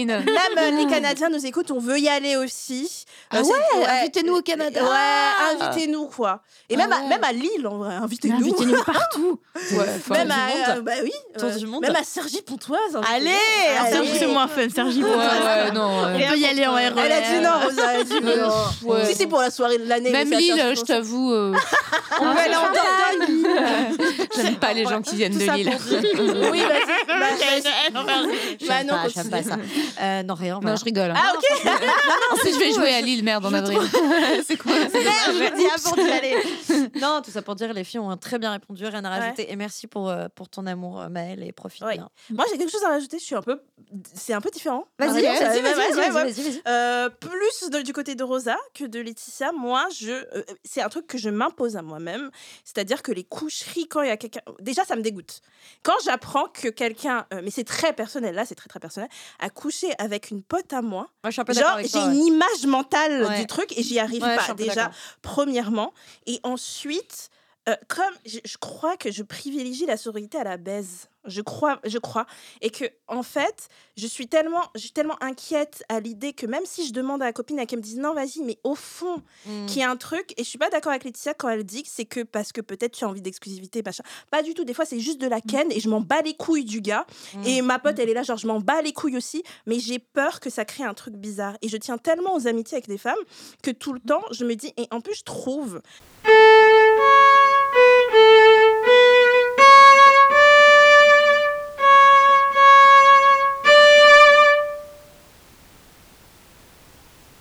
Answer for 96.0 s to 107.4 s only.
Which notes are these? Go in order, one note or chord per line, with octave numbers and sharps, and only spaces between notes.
A4
C#5
B4
A4
B4
C#5
D5
C#5
C#5
D5